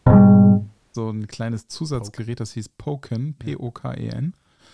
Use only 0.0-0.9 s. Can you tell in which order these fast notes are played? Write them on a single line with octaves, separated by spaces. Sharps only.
B2 G#2 G3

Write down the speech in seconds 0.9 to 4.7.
so ein kleines Zusatzgerät, das hieß Poken, P-O-K-E-N.